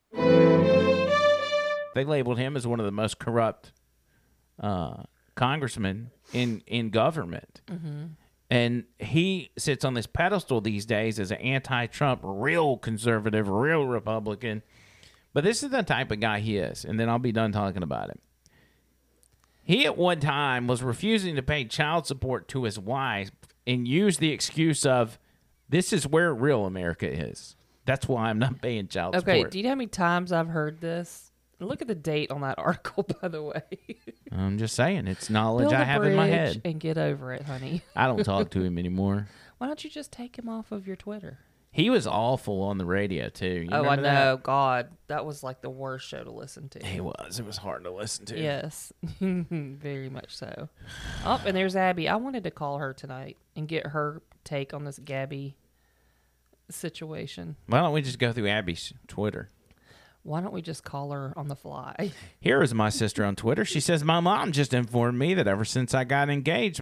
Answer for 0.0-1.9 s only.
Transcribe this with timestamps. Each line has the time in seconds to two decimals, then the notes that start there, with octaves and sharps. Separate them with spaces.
0.16 F#2 E3 A3 C4 B4
0.63 C5
1.10 D5
1.41 D5